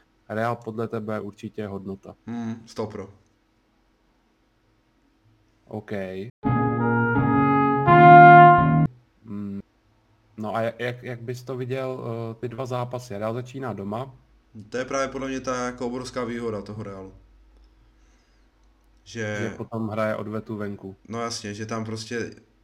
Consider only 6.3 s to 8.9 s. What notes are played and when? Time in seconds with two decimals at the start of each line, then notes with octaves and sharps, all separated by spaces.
6.45 A#2 A#3 C#4 G#4
6.80 A#4
7.15 C#3 A#3 C#4 G#4
7.87 D#3 A#3 C#4 F4
8.58 D#3 A#3 C#4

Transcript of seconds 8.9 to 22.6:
Hmm. No a jak, jak bys to viděl, uh, ty dva zápasy? Real začíná doma. To je právě podle mě ta jako obrovská výhoda toho Realu. Že... že potom hraje odvetu venku. No jasně, že tam prostě